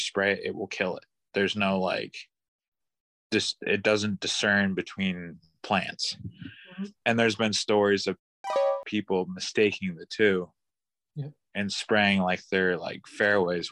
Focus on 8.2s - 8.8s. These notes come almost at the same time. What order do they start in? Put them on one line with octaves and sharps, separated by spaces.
G5 B5 D#5 D6 C#5